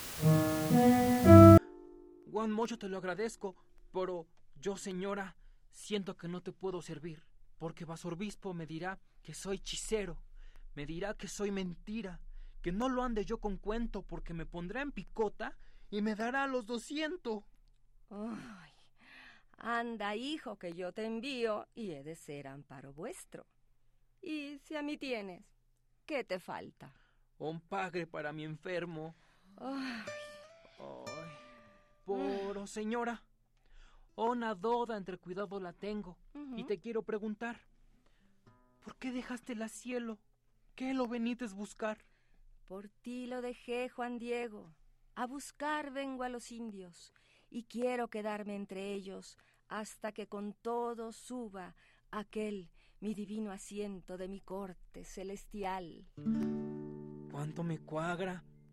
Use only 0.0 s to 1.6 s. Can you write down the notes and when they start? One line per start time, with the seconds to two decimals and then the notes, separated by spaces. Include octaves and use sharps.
0.21 D#3
0.74 B3
1.22 G2 E4